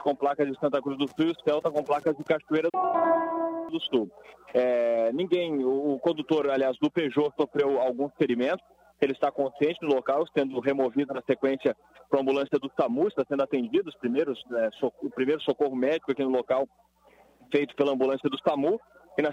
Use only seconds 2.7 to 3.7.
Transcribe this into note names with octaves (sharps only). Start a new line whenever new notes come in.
F#4
F5
E4
E4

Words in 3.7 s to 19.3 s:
do Sul. É, ninguém, o condutor, aliás, do Peugeot sofreu alguns ferimentos, ele está consciente no local, sendo removido na sequência para a ambulância do SAMU, está sendo atendido os primeiros, é, so, o primeiro socorro médico aqui no local feito pela ambulância do SAMU e na